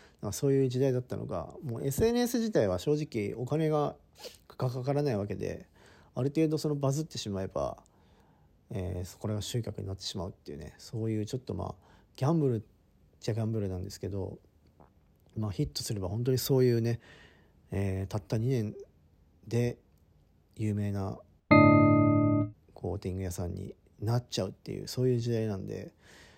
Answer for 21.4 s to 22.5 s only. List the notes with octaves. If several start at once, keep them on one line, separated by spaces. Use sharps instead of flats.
G1 A2 D4 D#5 D#6 C7